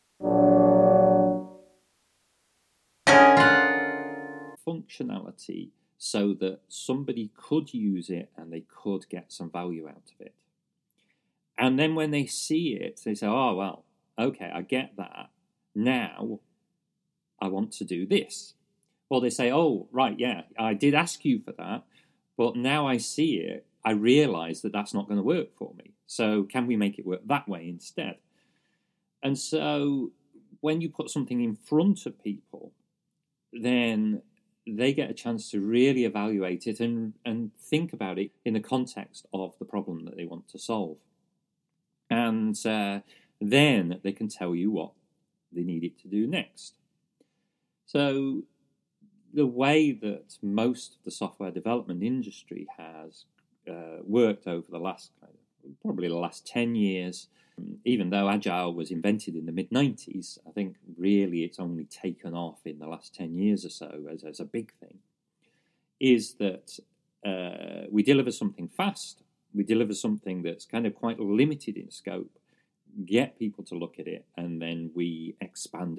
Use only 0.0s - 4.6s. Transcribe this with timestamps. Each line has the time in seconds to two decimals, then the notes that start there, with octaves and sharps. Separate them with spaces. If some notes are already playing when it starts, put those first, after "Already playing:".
0.23 A#1 F#3 D4
3.07 D3 C#4 G#4 A#4 D#5
3.37 F4 F#5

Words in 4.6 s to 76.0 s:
functionality so that somebody could use it and they could get some value out of it. And then when they see it, they say, oh, well, okay, I get that. Now I want to do this. Or they say, oh, right, yeah, I did ask you for that, but now I see it, I realize that that's not going to work for me. So can we make it work that way instead? And so when you put something in front of people, then they get a chance to really evaluate it and, and think about it in the context of the problem that they want to solve. And uh, then they can tell you what they need it to do next. So, the way that most of the software development industry has uh, worked over the last probably the last 10 years, even though Agile was invented in the mid 90s, I think really it's only taken off in the last 10 years or so as, as a big thing, is that uh, we deliver something fast, we deliver something that's kind of quite limited in scope, get people to look at it, and then we expand